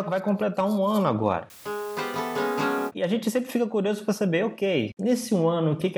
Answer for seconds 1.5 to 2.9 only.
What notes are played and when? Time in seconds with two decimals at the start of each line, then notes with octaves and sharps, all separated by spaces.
1.65 G#3
1.97 B3 F4 G4 C5 F#5
2.14 E3 B3 A4
2.35 G#3 A#3 B3 C#4 D#4
2.57 F3 F#3 G#3 C#4 F4 F#4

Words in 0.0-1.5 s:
vai completar um ano agora.